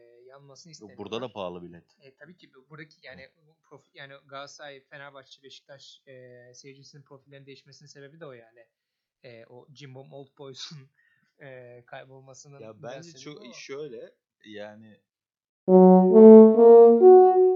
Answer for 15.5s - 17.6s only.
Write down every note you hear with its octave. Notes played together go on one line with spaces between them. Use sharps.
F#3
A3
A#3
F#4